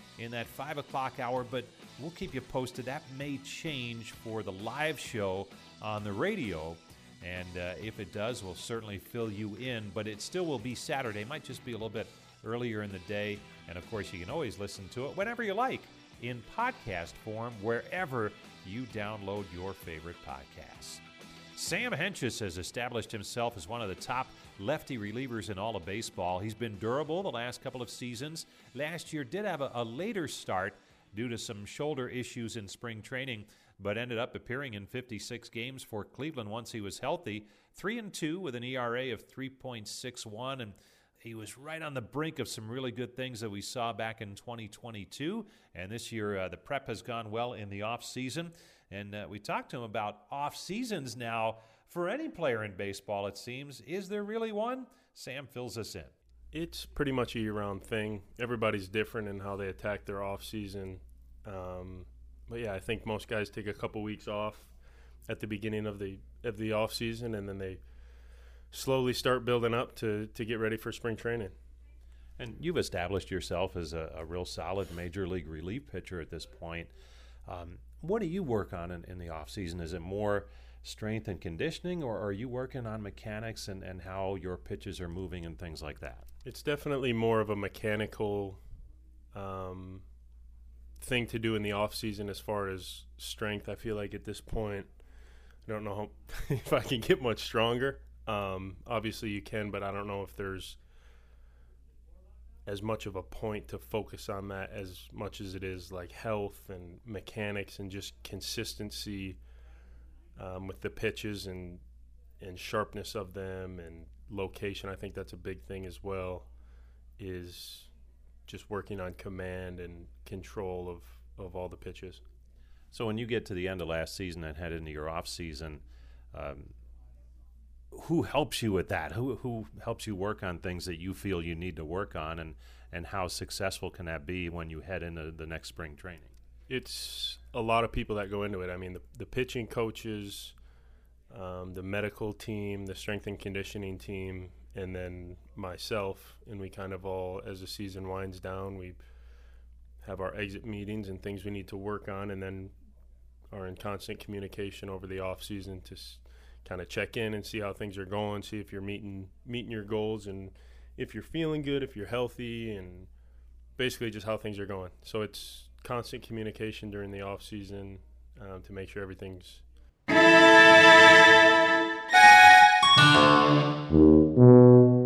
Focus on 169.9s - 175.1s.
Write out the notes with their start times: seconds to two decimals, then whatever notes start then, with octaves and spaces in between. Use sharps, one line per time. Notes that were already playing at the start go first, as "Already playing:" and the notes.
170.11 E4 A4
172.14 F#5 G#5 A#6
172.83 C#6
172.98 D3 D4
173.15 D2
173.91 D#2
174.37 B2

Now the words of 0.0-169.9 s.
in that 5 o'clock hour, but we'll keep you posted. That may change for the live show on the radio. And uh, if it does, we'll certainly fill you in, but it still will be Saturday. Might just be a little bit earlier in the day. And of course, you can always listen to it whenever you like in podcast form wherever you download your favorite podcasts. Sam Hentges has established himself as one of the top lefty relievers in all of baseball. He's been durable the last couple of seasons. Last year did have a, a later start due to some shoulder issues in spring training, but ended up appearing in 56 games for Cleveland once he was healthy. 3 and 2 with an ERA of 3.61 and he was right on the brink of some really good things that we saw back in 2022. And this year, uh, the prep has gone well in the off season. And uh, we talked to him about off seasons now for any player in baseball, it seems. Is there really one? Sam fills us in. It's pretty much a year round thing. Everybody's different in how they attack their off season. Um, but yeah, I think most guys take a couple weeks off at the beginning of the of the off season, and then they slowly start building up to to get ready for spring training. And you've established yourself as a, a real solid major league relief pitcher at this point. Um, what do you work on in, in the off season? Is it more strength and conditioning, or are you working on mechanics and, and how your pitches are moving and things like that? It's definitely more of a mechanical um, thing to do in the off season as far as strength. I feel like at this point, I don't know how, if I can get much stronger. Um, obviously, you can, but I don't know if there's as much of a point to focus on that as much as it is like health and mechanics and just consistency um, with the pitches and and sharpness of them and location. I think that's a big thing as well. Is just working on command and control of of all the pitches. So when you get to the end of last season and head into your off season, um, who helps you with that? Who who helps you work on things that you feel you need to work on, and and how successful can that be when you head into the next spring training? It's a lot of people that go into it. I mean, the, the pitching coaches, um, the medical team, the strength and conditioning team, and then myself. And we kind of all, as the season winds down, we have our exit meetings and things we need to work on, and then are in constant communication over the off season to kind of check in and see how things are going, see if you're meeting meeting your goals and if you're feeling good, if you're healthy, and basically just how things are going. So it's constant communication during the off season um, to make sure everything's